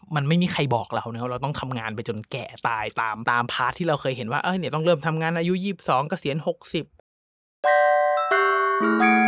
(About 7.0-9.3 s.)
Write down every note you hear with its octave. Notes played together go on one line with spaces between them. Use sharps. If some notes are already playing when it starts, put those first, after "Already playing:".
D5 F#5 C6 G6 A#6 B6
E6
G4 E5 C#6 F#6 G6 C7
A3 E4 G#4 F6
A3 F#5 D#6 G#6 C#7 D7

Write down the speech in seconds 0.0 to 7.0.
มันไม่มีใครบอกเราเนะเราต้องทำงานไปจนแก่ตายตามตามพาร์ทที่เราเคยเห็นว่าเออเนี่ยต้องเริ่มทำงานอายุ 22เกษียณ 60